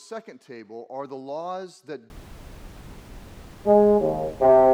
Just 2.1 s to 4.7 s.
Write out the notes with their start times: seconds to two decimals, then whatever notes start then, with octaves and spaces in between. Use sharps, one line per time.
3.66 G#3
3.99 D#2
4.41 C3